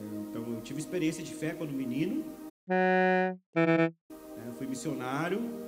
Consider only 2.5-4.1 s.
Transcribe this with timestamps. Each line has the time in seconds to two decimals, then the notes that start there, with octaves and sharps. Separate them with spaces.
2.70 F#3
3.56 E3
3.66 E3
3.77 E3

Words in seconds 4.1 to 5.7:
né? fui missionário